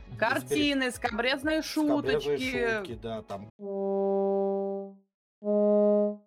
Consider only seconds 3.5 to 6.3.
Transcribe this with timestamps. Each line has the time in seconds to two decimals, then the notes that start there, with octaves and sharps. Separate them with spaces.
3.61 G3
5.44 G#3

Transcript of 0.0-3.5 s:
Картины, скобрезные шуточки. Скобрезные шутки, да, там.